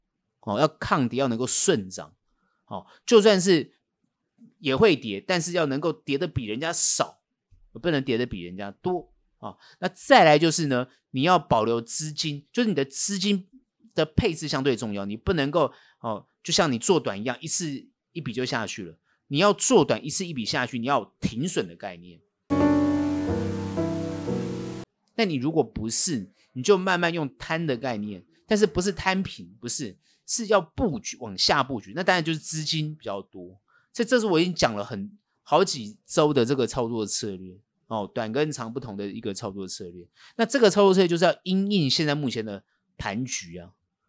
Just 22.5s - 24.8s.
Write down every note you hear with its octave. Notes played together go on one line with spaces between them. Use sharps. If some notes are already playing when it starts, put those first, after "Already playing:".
Already playing: F#2 C#3 F#3 A#3 C#4 D4
D4
G2 E3 A#3
E3 E4
B2 F#3 A#3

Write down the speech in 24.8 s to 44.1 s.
但你如果不是，你就慢慢用摊的概念，但是不是摊平，不是，是要布局往下布局。那当然就是资金比较多。所以这是我已经讲了很好几周的这个操作策略哦，短跟长不同的一个操作策略。那这个操作策略就是要因应现在目前的盘局啊。